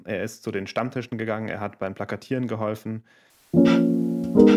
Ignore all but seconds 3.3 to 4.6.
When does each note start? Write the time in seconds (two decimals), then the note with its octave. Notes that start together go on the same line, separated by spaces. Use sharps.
3.53 F3 A#3 C#4
4.35 G#3 B3 D#4 A#4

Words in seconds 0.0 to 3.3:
Er ist zu den Stammtischen gegangen, er hat beim Plakatieren geholfen,